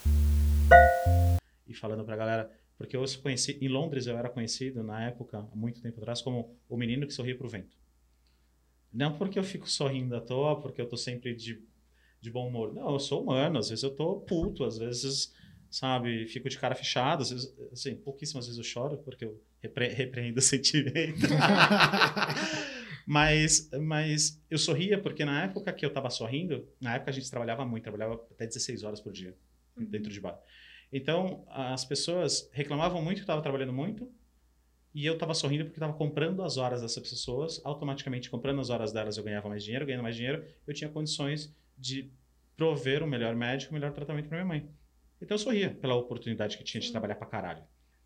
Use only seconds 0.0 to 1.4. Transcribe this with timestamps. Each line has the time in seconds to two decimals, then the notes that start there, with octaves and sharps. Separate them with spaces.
0.05 D2
0.71 C5 E5 F5
1.06 F2